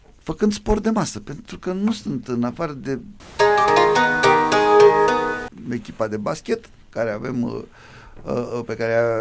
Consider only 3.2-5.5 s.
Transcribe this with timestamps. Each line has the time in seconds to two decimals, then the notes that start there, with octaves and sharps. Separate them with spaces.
3.39 G#3 D#4
3.57 G4
3.68 D#3
3.76 F4
3.95 B3 D#4
4.23 D#3 G4
4.52 G#3 G#4
4.80 D#3
5.08 B3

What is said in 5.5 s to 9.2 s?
echipa de basket, care avem uh, uh, pe care